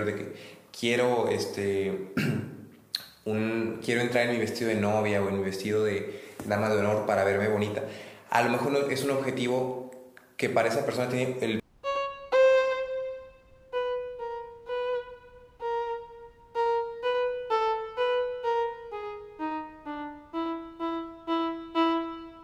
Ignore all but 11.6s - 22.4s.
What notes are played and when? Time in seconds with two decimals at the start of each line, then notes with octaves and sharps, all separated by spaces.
11.84 C#5
12.32 C5
13.73 B4
14.19 A#4
14.67 B4
15.61 A#4
16.56 A#4
17.03 B4
17.50 A4
17.98 B4
18.44 A#4
18.92 G#4
19.39 D#4
19.86 D4
20.34 E4
20.80 E4
21.28 E4
21.75 E4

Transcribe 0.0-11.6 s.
de que quiero, este, un, quiero entrar en mi vestido de novia o en mi vestido de dama de honor para verme bonita, a lo mejor es un objetivo que para esa persona tiene el